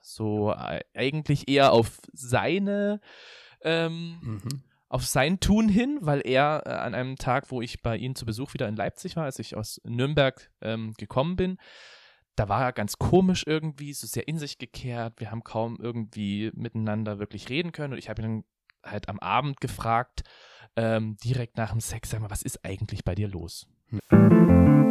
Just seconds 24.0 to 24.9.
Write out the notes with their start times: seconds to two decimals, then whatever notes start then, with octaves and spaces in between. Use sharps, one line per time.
24.12 A2 E3 G3
24.30 E3 F3 A3
24.48 F2 A3 C4
24.66 D3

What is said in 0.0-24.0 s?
So äh, eigentlich eher auf seine ähm, mhm auf sein Tun hin, weil er äh, an einem Tag, wo ich bei ihm zu Besuch wieder in Leipzig war, als ich aus Nürnberg ähm, gekommen bin, da war er ganz komisch irgendwie, so sehr in sich gekehrt. Wir haben kaum irgendwie miteinander wirklich reden können und ich habe ihn dann halt am Abend gefragt, ähm, direkt nach dem Sex, sag mal, was ist eigentlich bei dir los? Mhm.